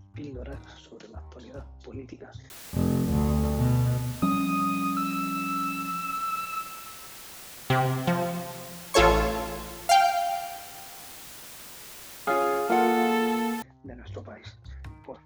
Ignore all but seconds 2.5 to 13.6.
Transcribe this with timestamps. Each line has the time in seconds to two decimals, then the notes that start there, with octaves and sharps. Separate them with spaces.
2.74 F1
3.09 D2
3.57 B2
4.22 F3 G3 C#4 D#6
4.97 E6
7.70 C3
8.07 F3
8.94 A1 F4 A4 C#5 C#6
9.89 F5 G5
12.27 C#4 F4 G#4 F5
12.70 A#3 F4 A4 F#5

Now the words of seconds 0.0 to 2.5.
píldoras sobre la actualidad política